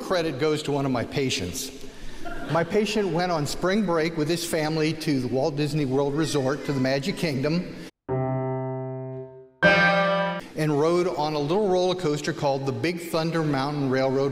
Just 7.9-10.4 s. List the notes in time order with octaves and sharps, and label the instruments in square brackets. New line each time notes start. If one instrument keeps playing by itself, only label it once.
[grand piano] C3
[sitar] F3 G3 [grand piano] G6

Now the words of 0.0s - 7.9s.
credit goes to one of my patients. My patient went on spring break with his family to the Walt Disney World Resort to the Magic Kingdom